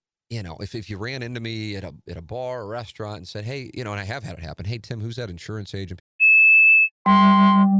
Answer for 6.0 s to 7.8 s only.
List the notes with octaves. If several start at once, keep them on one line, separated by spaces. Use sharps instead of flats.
E7
G3 C6